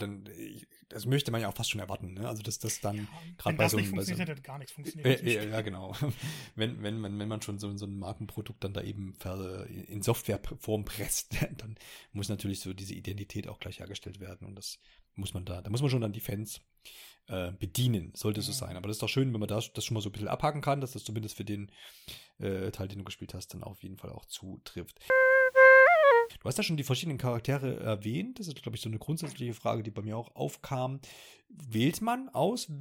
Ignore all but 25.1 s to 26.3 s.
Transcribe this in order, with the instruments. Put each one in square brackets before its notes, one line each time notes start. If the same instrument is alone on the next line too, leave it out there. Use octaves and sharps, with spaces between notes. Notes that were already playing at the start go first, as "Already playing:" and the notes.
Already playing: [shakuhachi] C5
C5
F5
D#5
C#5
A#4